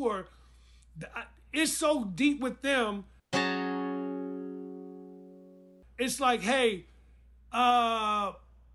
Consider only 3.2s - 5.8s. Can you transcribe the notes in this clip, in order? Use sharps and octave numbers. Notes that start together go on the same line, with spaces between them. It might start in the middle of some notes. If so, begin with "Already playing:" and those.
F#3 C#4 G#4 C#5 A5 A#5